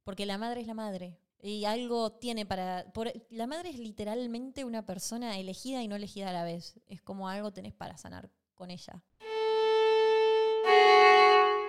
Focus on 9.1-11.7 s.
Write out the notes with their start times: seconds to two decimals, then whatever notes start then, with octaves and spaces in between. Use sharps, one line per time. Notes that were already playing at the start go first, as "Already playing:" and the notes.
9.24 A4
10.65 F#4 G#4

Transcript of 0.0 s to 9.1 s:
Porque la madre es la madre. Y algo tiene para... la madre es literalmente una persona elegida y no elegida a la vez. Es como algo tenés para sanar con ella.